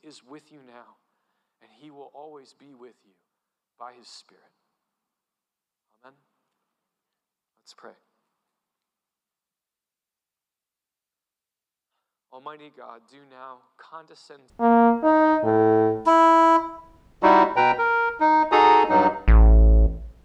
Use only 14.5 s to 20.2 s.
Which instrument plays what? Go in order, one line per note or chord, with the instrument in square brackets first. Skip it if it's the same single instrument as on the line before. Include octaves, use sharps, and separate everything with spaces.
[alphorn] A#3
D#4
A2
[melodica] E4
[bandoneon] G3 D#4 E4 F#4
B2 B4 G5 A#5
A#4
D#4
D#4 F#4 G#4 A4 A#5 D#6
G2 F#3 D#4
[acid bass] A1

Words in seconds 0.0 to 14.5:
is with you now and he will always be with you by his Spirit. Amen. Let's pray. Almighty God, do now condescend